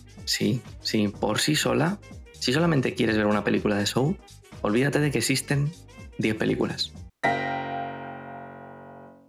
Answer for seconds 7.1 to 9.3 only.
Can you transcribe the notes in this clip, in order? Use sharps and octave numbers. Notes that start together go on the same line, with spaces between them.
F#1 A#4 F5 G5 A#6 B6